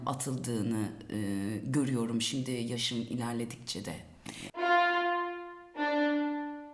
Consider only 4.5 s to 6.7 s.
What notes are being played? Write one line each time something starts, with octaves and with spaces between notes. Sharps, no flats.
F4
D4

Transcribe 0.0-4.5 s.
atıldığını e, görüyorum şimdi yaşım ilerledikçe de. bir